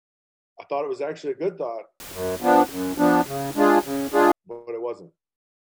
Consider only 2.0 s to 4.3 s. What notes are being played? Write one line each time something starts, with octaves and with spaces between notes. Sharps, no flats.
F#2
F3 B3 D4
F#2
F3 B3 D4
C#3
G#3 D4 F4 G#4
C#3
G#3 D4 F4 G#4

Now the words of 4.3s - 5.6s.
but it wasn't.